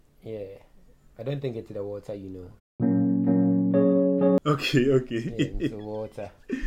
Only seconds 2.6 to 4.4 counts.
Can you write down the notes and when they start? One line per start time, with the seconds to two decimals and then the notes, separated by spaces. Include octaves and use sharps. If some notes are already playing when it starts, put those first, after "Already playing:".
2.80 A#2 F#3 A#3 C#4
3.27 A#2 F#3 A#3 C#4
3.74 F#3 C#4 G#4 C#5
4.21 F#3 C#4 G#4 C#5